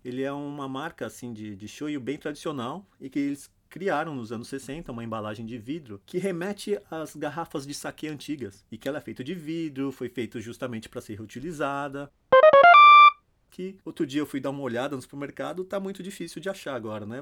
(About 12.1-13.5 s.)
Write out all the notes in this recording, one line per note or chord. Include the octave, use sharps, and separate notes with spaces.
C5
D#5
C#5
F5
D6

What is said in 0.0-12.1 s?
Ele é uma marca, assim, de, de shoyu bem tradicional e que eles criaram nos anos 60 uma embalagem de vidro que remete às garrafas de saque antigas e que ela é feita de vidro, foi feita justamente para ser reutilizada.